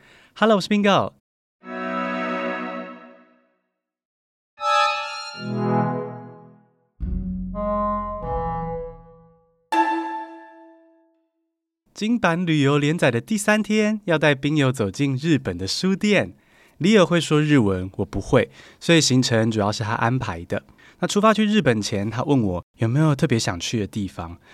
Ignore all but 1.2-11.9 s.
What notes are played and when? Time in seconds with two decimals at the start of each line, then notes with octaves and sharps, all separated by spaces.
1.63 F#3 B3 D#4 C#5 E5
4.60 D5 G#5 A5 D#6 E6
5.00 F6
5.36 B2 E3 G#3
7.00 F1 F#3
7.54 G#3
8.22 D1 A#1 E3
9.72 E4 A5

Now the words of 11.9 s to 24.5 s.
金版旅游连载的第三天，要带冰友走进日本的书店。Leo 会说日文，我不会，所以行程主要是他安排的。那出发去日本前，他问我有没有特别想去的地方，